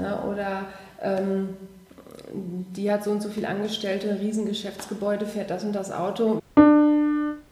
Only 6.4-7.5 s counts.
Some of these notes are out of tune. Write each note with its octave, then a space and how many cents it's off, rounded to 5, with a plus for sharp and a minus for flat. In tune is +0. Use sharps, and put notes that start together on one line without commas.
D4 +25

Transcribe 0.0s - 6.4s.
Ne? Oder ähm, die hat so und so viel Angestellte, Riesengeschäftsgebäude, fährt das und das Auto.